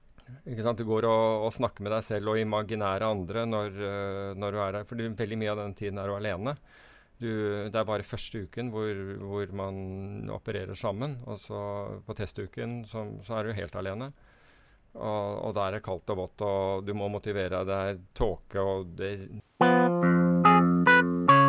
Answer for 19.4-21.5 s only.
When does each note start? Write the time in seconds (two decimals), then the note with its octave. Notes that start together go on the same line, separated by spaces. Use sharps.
19.61 F3 B3
20.03 F2
20.45 F2 G#4
20.86 F2 B4
21.28 C#3 C#5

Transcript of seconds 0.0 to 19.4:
Du går og, og, snakker med deg selv og imaginære andre når, uh, når du er der. For veldig mye av den tiden er du alene. Du, det er bare første uken hvor, hvor man opererer sammen. Og så på testuken så, så er du helt alene. Og, og der er det kaldt og vått, og du må motivere deg. Det er tåke og det